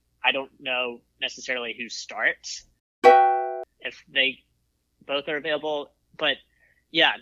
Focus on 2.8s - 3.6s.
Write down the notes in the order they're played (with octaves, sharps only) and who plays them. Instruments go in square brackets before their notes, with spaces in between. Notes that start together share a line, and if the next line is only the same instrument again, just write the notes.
[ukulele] F#4 B4 E5 G5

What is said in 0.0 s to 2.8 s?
I don't know necessarily who starts